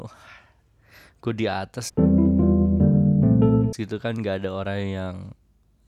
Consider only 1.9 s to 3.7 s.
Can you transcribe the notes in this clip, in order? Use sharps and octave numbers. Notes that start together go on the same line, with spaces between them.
E2 E3 G3 C4 A4
E4
E2 E3 G3 F4
G1 F2 D3 G3 A#3
C2 A#2 F3 A3 C4
A4